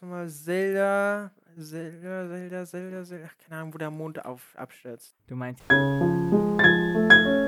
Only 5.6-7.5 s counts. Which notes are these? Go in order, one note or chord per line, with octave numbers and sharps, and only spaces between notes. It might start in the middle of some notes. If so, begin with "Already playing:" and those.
C#3 G#6
F3
G#3
A6
F3 G#6
A3
G#6
C#4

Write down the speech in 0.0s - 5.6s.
nochmal? Zelda. Zelda, Zelda, Zelda, Zelda. Ach, keine Ahnung, wo der Mond auf, abstürzt. Du meinst